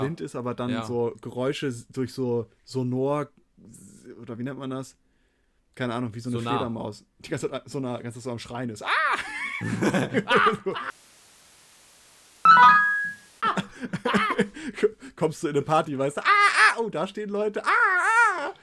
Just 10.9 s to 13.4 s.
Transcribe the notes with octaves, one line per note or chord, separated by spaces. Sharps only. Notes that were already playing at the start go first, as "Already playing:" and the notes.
E6
F#6
B5
D#6
G#6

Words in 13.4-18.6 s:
Kommst du in eine Party, weißt du, ah, ah, oh, da stehen Leute, ah, ah,